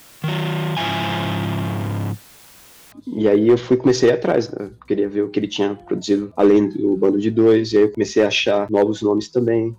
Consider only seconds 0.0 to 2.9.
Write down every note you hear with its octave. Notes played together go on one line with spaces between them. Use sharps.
D#3 F#3
G#2 C#3 F3 E4 G#5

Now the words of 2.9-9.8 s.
E aí eu fui, comecei atrás, né? Queria ver o que ele tinha produzido além do Bando de Dois. E aí eu comecei a achar novos nomes também.